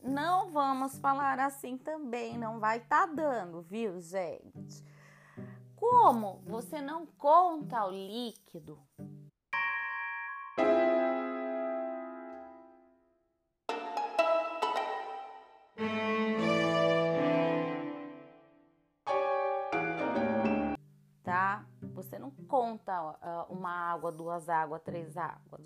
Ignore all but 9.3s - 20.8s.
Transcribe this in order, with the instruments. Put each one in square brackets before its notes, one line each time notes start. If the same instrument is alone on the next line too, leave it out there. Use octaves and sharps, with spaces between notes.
[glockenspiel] A#5 C6 C#6 G#6 A#6 D7
[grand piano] C4 E4 F4 G#4 E5 G5
[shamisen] F#3 A#3 D4
G#5
D#4 E4 E5
F#3 A4 B5
D#5 G5
[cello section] G#2 A3 [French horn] A4
[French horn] E3 [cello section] D5
[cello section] D3 C4
[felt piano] G4 C#5 D5 G5 G#5 C#6
E3 F#4 G#4 F5 F#6 D7
A#3 C4 D#4 D5 F5
D#2 A2 C#5 G5
D2 G#3 G5 E7